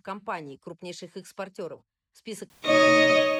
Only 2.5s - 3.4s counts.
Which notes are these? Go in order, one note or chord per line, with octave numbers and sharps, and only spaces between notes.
D#4 C#5 D#5